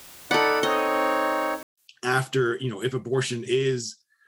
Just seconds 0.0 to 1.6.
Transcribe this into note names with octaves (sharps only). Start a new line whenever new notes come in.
D#4 A4 D5 F#5 B5
C4 D#4 C#5 D#5